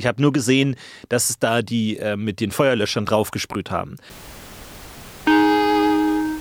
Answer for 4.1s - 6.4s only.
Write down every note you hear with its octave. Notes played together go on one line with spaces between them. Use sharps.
D#4 G#4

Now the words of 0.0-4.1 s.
Ich habe nur gesehen, dass es da die äh, mit den Feuerlöschern draufgesprüht haben.